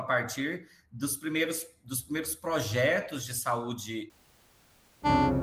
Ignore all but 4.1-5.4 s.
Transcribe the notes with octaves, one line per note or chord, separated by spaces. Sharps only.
C2 F2 C#3 D4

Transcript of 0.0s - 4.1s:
partir dos primeiros, dos primeiros projetos de saúde,